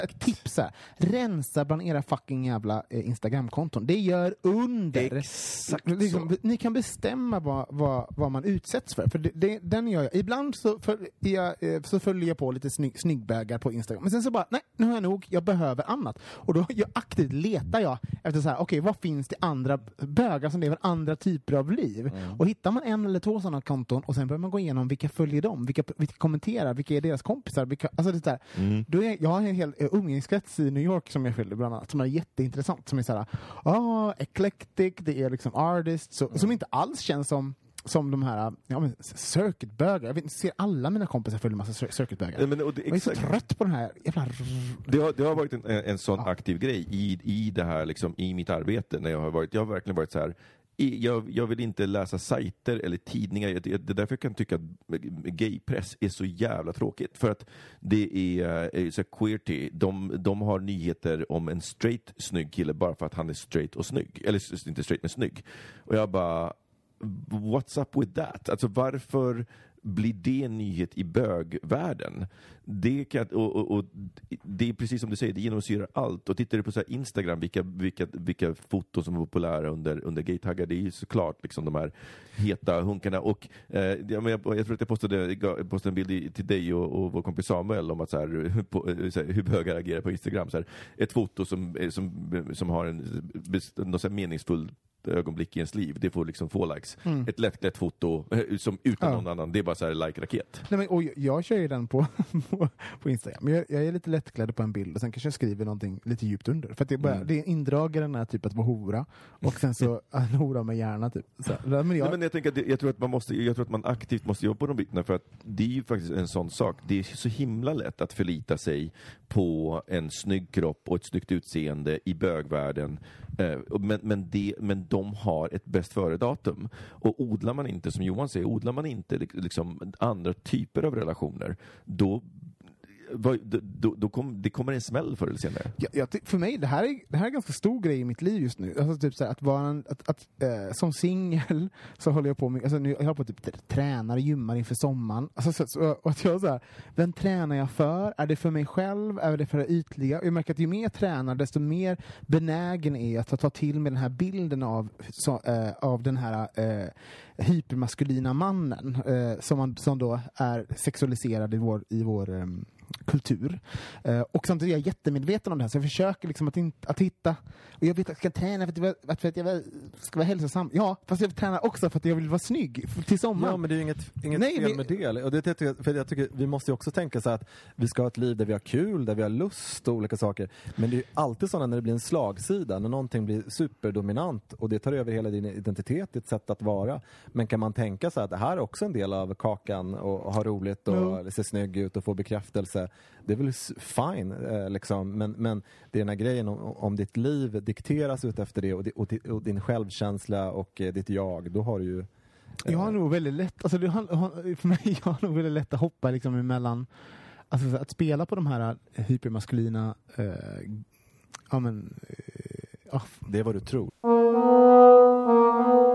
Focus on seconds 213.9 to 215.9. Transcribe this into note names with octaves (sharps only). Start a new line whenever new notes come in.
A#3
B3
A#3
B3